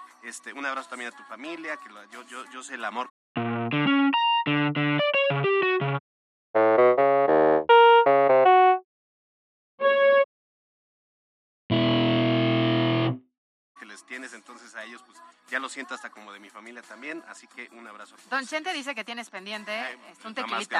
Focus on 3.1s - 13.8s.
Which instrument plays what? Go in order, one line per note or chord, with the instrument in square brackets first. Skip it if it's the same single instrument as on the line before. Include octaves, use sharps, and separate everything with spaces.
[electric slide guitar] A#2
D3
C#4
A#5
D3
D3
D5
C#5
C#3
G4
F#4
C#3
[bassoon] A2
B2
C#3
D#2
A#4
C#3
C3
F#4
[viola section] C#5
[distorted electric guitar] B2 E4